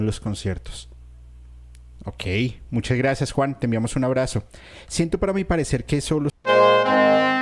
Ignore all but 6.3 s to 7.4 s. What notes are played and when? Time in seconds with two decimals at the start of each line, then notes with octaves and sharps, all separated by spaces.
6.46 A#2 G#3 C5
6.85 G#2 D#3 G#3 C4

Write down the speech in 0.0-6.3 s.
los conciertos. Ok, muchas gracias Juan, te enviamos un abrazo. Siento para mi parecer que solo